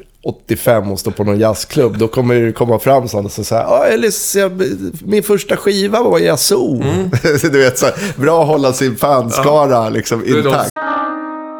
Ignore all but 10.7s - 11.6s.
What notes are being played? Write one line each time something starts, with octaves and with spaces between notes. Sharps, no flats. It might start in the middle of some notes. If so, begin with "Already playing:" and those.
D#4
C#4
D4
C4
D#4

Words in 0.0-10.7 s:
85 och stå på någon jazzklubb. Då kommer det komma fram sådana som säger ja Elis, jag, min första skiva var Yazoo. du vet, så här, bra att hålla sin fanskara liksom Då är de intakt.